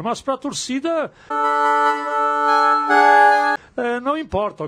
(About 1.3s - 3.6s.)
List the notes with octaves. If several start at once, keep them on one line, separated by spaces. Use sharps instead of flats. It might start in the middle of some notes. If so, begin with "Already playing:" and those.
Already playing: D4 A4
B5
B5
B5
D4 A4
G#5
D4 G#4 F#5
G#5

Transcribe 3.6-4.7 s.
é, não importa.